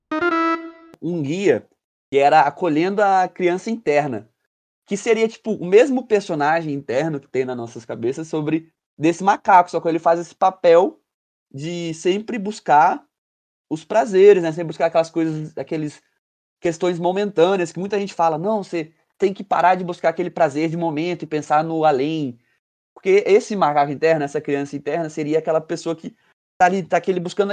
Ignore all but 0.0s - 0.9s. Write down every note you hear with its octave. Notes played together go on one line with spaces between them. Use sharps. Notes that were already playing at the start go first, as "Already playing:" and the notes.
D#4
F4
E4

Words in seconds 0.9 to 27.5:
um guia que era acolhendo a criança interna, que seria tipo o mesmo personagem interno que tem nas nossas cabeças sobre desse macaco, só que ele faz esse papel de sempre buscar os prazeres, né? Sempre buscar aquelas coisas, aqueles questões momentâneas que muita gente fala, não, você tem que parar de buscar aquele prazer de momento e pensar no além. Porque esse macaco interno, essa criança interna, seria aquela pessoa que tá ali, tá aquele, buscando